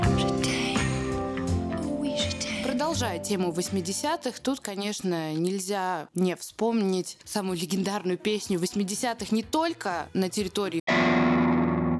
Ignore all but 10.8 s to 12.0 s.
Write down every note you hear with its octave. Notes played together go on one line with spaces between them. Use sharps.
E2 F#3 B3 F4 D5 E5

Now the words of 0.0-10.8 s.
Тему 80-х, тут, конечно, нельзя не вспомнить самую легендарную песню 80-х не только на территории